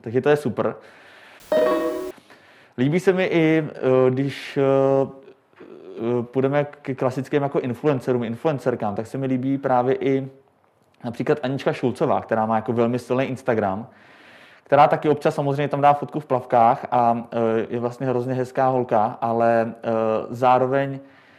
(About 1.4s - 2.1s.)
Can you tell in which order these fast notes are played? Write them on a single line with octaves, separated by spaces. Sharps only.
D#5 B3 B4 F#4 E4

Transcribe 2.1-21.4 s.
Líbí se mi i, uh, když Eh, půjdeme k klasickým jako influencerům, influencerkám, tak se mi líbí právě i například Anička Šulcová, která má jako velmi silný Instagram, která taky občas samozřejmě tam dá fotku v plavkách a eh, je vlastně hrozně hezká holka, ale eh, zároveň